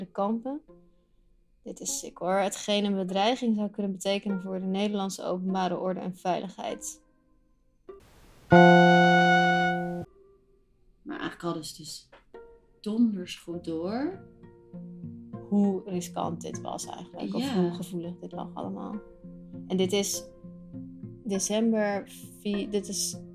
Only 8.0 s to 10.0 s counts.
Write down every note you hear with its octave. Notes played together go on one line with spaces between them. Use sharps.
F3 F#5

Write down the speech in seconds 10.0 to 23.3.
Maar eigenlijk hadden ze dus donders goed door hoe riskant dit was eigenlijk. Of hoe gevoelig dit lag allemaal. En dit is december, dit is